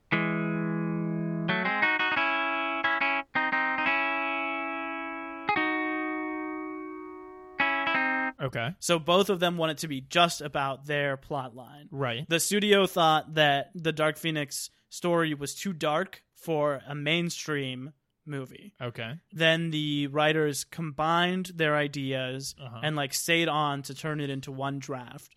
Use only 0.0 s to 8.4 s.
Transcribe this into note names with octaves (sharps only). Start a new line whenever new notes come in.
E3 G#3
F#3 A3
G#3 C4
D#4 F#4
D#4 F#4
D#4
C#4 E4
C#4 E4
C#4 E4
C4 D#4
C4 D#4
D#4
C#4 E4
G#4
D#4 F#4
C#4 E4
E4
C4 D#4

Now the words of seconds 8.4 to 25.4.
Okay. So both of them wanted it to be just about their plot line. Right. The studio thought that the Dark Phoenix story was too dark for a mainstream movie. Okay. Then the writers combined their ideas Uh-huh. and like stayed on to turn it into one draft.